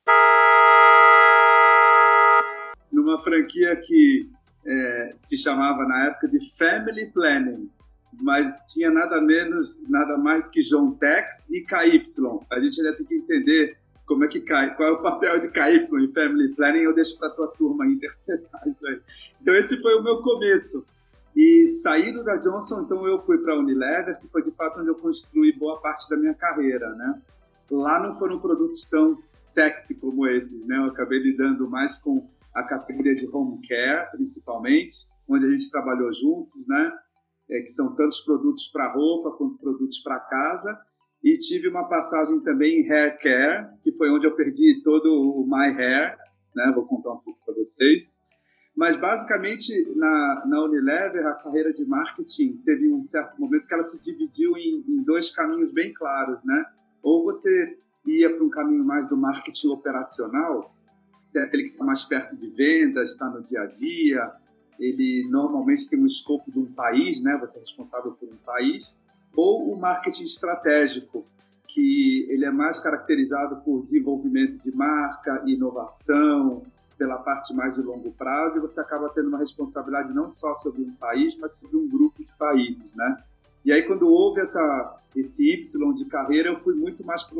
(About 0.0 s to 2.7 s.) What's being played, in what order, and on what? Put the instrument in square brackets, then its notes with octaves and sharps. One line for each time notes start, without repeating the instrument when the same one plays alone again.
[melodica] G#4 A#4 E5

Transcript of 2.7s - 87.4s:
numa franquia que é, se chamava na época de Family Planning mas tinha nada menos, nada mais que John Tex e KY. A gente ainda tem que entender como é que cai, qual é o papel de KY em Family Planning, eu deixo para tua turma interpretar isso aí. Então esse foi o meu começo. E saindo da Johnson, então eu fui para a Unilever, que foi de fato onde eu construí boa parte da minha carreira, né? Lá não foram produtos tão sexy como esses, né? Eu acabei lidando mais com a categoria de home care, principalmente, onde a gente trabalhou juntos, né? É, que são tantos produtos para roupa quanto produtos para casa. E tive uma passagem também em hair care, que foi onde eu perdi todo o my hair, né? Vou contar um pouco para vocês. Mas basicamente na, na Unilever a carreira de marketing teve um certo momento que ela se dividiu em, em dois caminhos bem claros, né? Ou você ia para um caminho mais do marketing operacional, é aquele que está mais perto de vendas, está no dia a dia, ele normalmente tem um escopo de um país, né? Você é responsável por um país, ou o marketing estratégico, que ele é mais caracterizado por desenvolvimento de marca, inovação, pela parte mais de longo prazo, e você acaba tendo uma responsabilidade não só sobre um país, mas sobre um grupo de países, né? E aí, quando houve essa, esse Y de carreira, eu fui muito mais para o